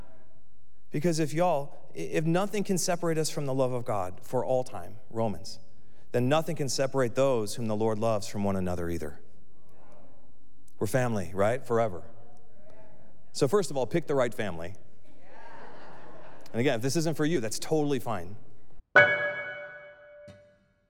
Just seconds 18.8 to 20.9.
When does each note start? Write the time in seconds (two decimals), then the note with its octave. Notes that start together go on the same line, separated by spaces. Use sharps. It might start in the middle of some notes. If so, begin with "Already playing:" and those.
18.95 D5 F#6 G#6 C#7